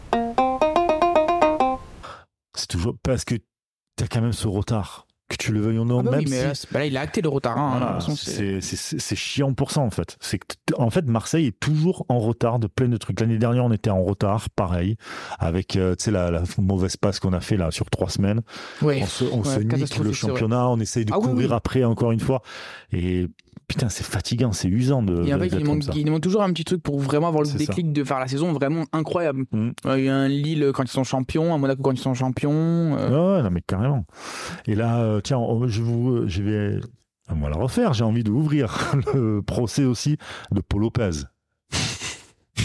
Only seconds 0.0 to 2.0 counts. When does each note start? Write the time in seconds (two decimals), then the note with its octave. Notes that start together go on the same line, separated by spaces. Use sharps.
0.13 A#3
0.38 C4
0.61 D#4
0.76 F4
0.89 D#4
1.02 F4
1.15 D#4
1.28 F4
1.42 D#3 D#4
1.60 C4